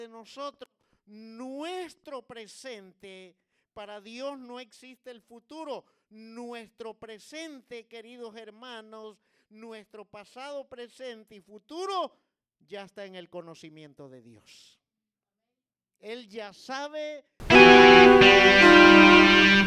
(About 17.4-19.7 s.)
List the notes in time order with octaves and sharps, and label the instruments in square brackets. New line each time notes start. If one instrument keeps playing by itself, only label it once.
[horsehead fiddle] B3 G4 [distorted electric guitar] E4 G#5 [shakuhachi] F#4
[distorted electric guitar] G3
[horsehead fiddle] D#4 [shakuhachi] F4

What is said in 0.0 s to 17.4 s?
de nosotros. Nuestro presente, para Dios no existe el futuro. Nuestro presente, queridos hermanos, nuestro pasado, presente y futuro ya está en el conocimiento de Dios. Él ya sabe